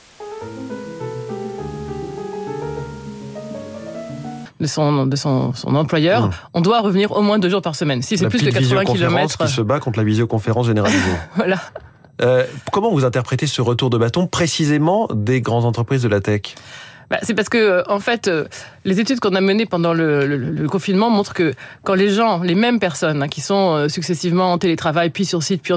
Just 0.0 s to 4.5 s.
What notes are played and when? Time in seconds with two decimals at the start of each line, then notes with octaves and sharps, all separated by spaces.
0.20 G#4
0.31 A4
0.41 A2 A#4
0.56 C4
0.70 G#3 B4
0.85 E3
1.00 B2 A4
1.14 B2
1.29 G#3 G4
1.44 G#3
1.58 D2 G#4
1.73 D2
1.88 D3 G4
2.02 F3
2.17 G3 G#4
2.32 G3 G#4
2.47 D3 A4
2.62 D2 A#4
2.76 C#3 A#4
2.91 G#3
3.06 G#3
3.21 C#3
3.35 A3 D#5
3.51 G2 C#5
3.65 A3
3.74 D5
3.80 E3
3.86 D#5
3.94 A#3 E5
4.09 D3
4.24 A#3 F#5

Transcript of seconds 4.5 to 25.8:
son de son, son employeur, mmh. on doit revenir au moins deux jours par semaine. Si c'est plus de 80 km, qui se bat contre la visioconférence généralisée. voilà. Euh, comment vous interprétez ce retour de bâton précisément des grandes entreprises de la tech? Bah, c'est parce que, euh, en fait, euh, les études qu'on a menées pendant le, le, le, confinement montrent que quand les gens, les mêmes personnes, hein, qui sont euh, successivement en télétravail, puis sur site, puis en